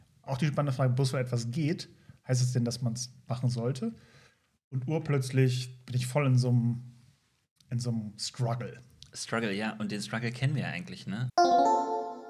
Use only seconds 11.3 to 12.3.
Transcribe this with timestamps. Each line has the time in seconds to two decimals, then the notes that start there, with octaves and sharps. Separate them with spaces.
11.38 F4
11.45 C4
11.51 B3
11.58 C#4
11.65 A4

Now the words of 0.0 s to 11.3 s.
auch die spannende Frage, bloß weil etwas geht, heißt es denn, dass man es machen sollte? Und urplötzlich bin ich voll in so einem in so einem Struggle. Struggle, ja, und den Struggle kennen wir ja eigentlich, ne?